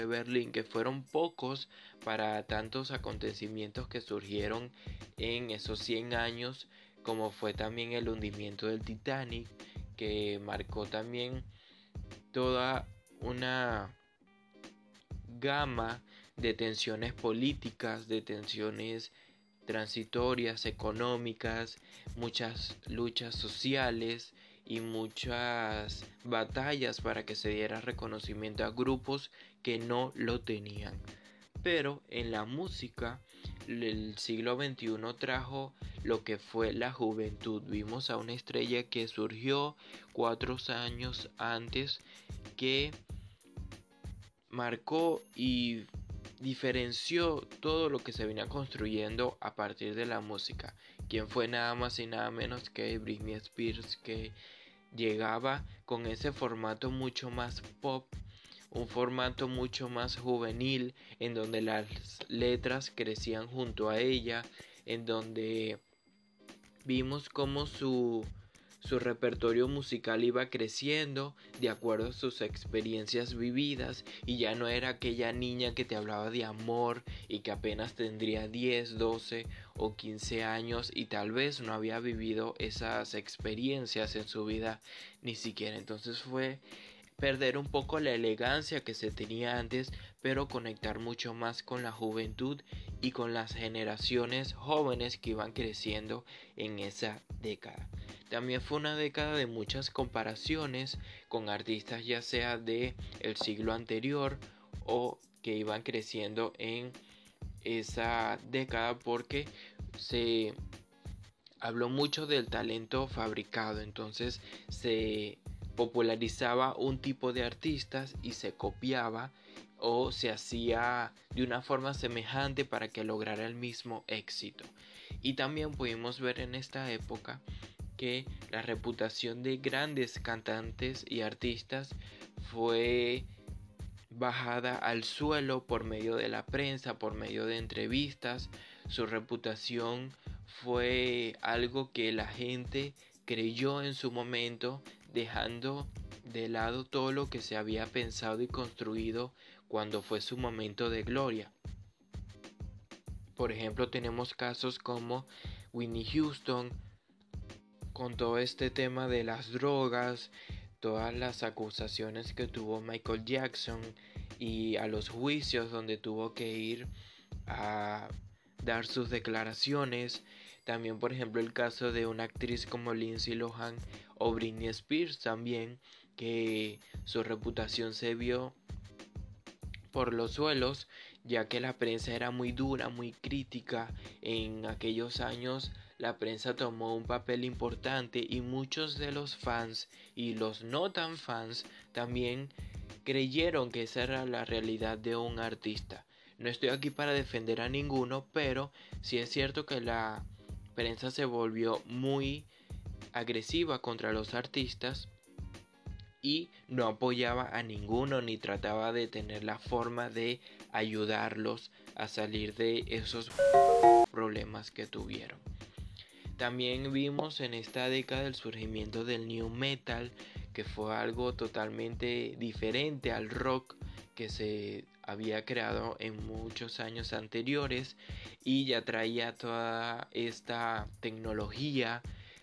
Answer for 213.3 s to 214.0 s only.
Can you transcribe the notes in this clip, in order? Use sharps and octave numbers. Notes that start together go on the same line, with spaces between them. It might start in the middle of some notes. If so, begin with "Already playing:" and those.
C#5
G4 F5
A#4
F4 F5 G#5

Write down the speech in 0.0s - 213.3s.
de Berlín, que fueron pocos para tantos acontecimientos que surgieron en esos 100 años, como fue también el hundimiento del Titanic, que marcó también toda una gama de tensiones políticas, de tensiones transitorias, económicas, muchas luchas sociales y muchas batallas para que se diera reconocimiento a grupos que no lo tenían. Pero en la música el siglo XXI trajo lo que fue la juventud. Vimos a una estrella que surgió cuatro años antes que marcó y diferenció todo lo que se venía construyendo a partir de la música, quien fue nada más y nada menos que Britney Spears que llegaba con ese formato mucho más pop, un formato mucho más juvenil en donde las letras crecían junto a ella, en donde vimos como su su repertorio musical iba creciendo de acuerdo a sus experiencias vividas y ya no era aquella niña que te hablaba de amor y que apenas tendría 10, 12 o 15 años y tal vez no había vivido esas experiencias en su vida ni siquiera. Entonces fue perder un poco la elegancia que se tenía antes, pero conectar mucho más con la juventud y con las generaciones jóvenes que iban creciendo en esa década. También fue una década de muchas comparaciones con artistas ya sea de el siglo anterior o que iban creciendo en esa década porque se habló mucho del talento fabricado, entonces se popularizaba un tipo de artistas y se copiaba o se hacía de una forma semejante para que lograra el mismo éxito. Y también pudimos ver en esta época que la reputación de grandes cantantes y artistas fue bajada al suelo por medio de la prensa, por medio de entrevistas. Su reputación fue algo que la gente creyó en su momento dejando de lado todo lo que se había pensado y construido cuando fue su momento de gloria. Por ejemplo, tenemos casos como Winnie Houston, con todo este tema de las drogas, todas las acusaciones que tuvo Michael Jackson y a los juicios donde tuvo que ir a dar sus declaraciones. También, por ejemplo, el caso de una actriz como Lindsay Lohan o Britney Spears también, que su reputación se vio por los suelos, ya que la prensa era muy dura, muy crítica. En aquellos años la prensa tomó un papel importante y muchos de los fans y los no tan fans también creyeron que esa era la realidad de un artista. No estoy aquí para defender a ninguno, pero sí es cierto que la prensa se volvió muy agresiva contra los artistas y no apoyaba a ninguno ni trataba de tener la forma de ayudarlos a salir de esos